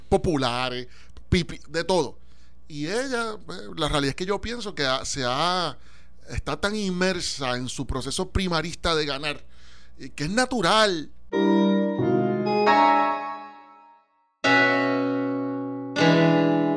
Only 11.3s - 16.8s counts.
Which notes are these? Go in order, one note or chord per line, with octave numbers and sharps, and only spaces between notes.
G3 D4 E4 G4 A#4
C2 D#3 G#3 F4 F#4
G#4
D4 C#5 E5 G#5 A#5 G#6 A#6
B2 C#4 F#4 E5
E3 G#3 D4